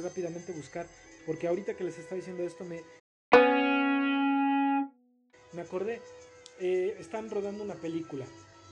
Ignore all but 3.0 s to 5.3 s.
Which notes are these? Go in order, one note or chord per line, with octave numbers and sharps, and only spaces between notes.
B3 C#4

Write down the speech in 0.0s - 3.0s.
rápidamente buscar porque ahorita que les está diciendo esto me,